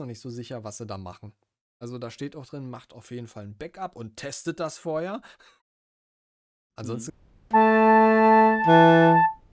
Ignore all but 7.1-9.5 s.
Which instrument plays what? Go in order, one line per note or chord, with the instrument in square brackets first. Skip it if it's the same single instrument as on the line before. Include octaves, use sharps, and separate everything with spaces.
[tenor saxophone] A3 [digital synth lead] A5
[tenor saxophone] E3